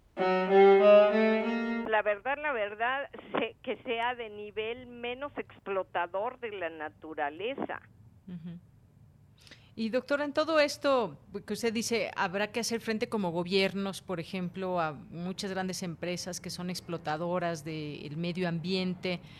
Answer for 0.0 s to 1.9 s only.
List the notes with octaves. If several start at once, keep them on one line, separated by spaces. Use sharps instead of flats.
F#3
G3
G#3
A3
A#3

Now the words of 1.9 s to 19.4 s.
la verdad, la verdad, que sea de nivel menos explotador de la naturaleza. Y doctora, en todo esto que usted dice, habrá que hacer frente como gobiernos, por ejemplo, a muchas grandes empresas que son explotadoras del medio ambiente,